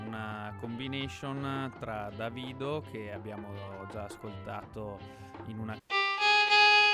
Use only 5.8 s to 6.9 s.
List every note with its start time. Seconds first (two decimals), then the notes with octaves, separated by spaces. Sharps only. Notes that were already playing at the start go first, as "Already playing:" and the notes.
5.91 G4
6.19 G#4
6.49 G#4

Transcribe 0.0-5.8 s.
una combination tra Davido che abbiamo già ascoltato in una